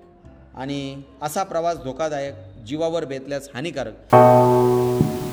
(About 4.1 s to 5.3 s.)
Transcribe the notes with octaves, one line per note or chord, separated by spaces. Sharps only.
B2 F#4 A4 D#5 G5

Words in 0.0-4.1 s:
आणि असा प्रवास धोकादायक जीवावर बेतल्यास हानिकारक